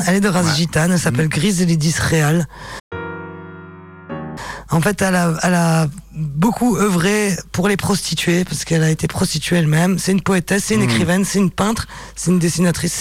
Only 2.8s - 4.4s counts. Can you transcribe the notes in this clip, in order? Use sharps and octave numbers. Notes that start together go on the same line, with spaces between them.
F#2 E3 A#4
D#2 D#3 F#3 C#5